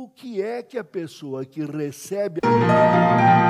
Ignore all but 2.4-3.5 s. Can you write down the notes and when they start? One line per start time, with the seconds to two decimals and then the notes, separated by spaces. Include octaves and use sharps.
2.43 A#2 A#4
2.61 F3
2.69 D#5
2.76 F3
2.93 F3 F5
3.10 A#2
3.18 G5
3.27 F3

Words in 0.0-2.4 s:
o que é que a pessoa que recebe